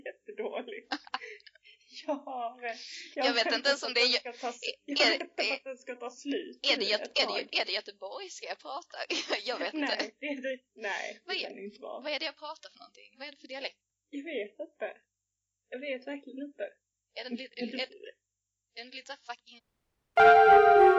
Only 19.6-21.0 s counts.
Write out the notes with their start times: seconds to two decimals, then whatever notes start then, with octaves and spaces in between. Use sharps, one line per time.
20.17 A4 F5 G5
20.50 G#4
20.77 F#4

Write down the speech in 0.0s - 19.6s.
jättedålig. Jag har... Jag vet inte ens om det är- Ska ta, jag är- vet inte är- att den ska ta slut. Är det, Göte, ett är, det, är det göteborgska jag pratar? Jag vet inte. Nej, det är det, nej, Vad det är- det inte vara. Vad är det jag pratar för någonting? Vad är det för dialekt? Jag vet inte. Jag vet verkligen inte. Är den lite, är, är, är den lite fucking